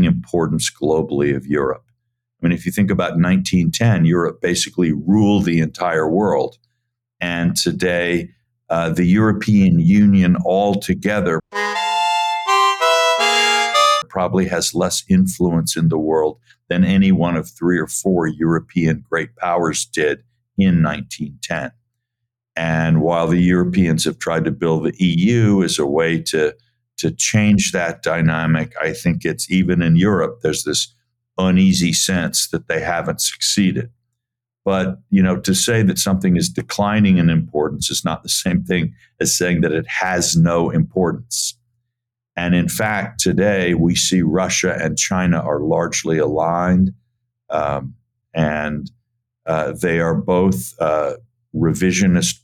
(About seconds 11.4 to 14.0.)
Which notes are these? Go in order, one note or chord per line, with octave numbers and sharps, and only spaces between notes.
G#3 B4
F5 A5
G4 C6
B4 E5
A#3 G#4 F5
D5 D#6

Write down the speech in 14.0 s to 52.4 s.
probably has less influence in the world than any one of three or four European great powers did in 1910. And while the Europeans have tried to build the EU as a way to, to change that dynamic, I think it's even in Europe, there's this uneasy sense that they haven't succeeded. But, you know, to say that something is declining in importance is not the same thing as saying that it has no importance. And in fact, today we see Russia and China are largely aligned. Um, and uh, they are both uh, revisionist